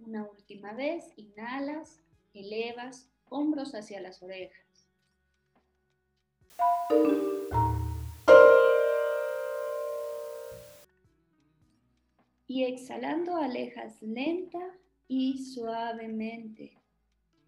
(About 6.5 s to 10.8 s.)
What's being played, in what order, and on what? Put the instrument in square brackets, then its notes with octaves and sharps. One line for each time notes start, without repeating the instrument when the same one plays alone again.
[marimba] F5 B5
D#4 A4 A#4 D5
D4 G4
D#2 A2 A#5
[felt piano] A#4 C5 D5 D#5 C6 F6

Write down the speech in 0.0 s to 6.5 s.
Una última vez, inhalas, elevas, hombros hacia las orejas.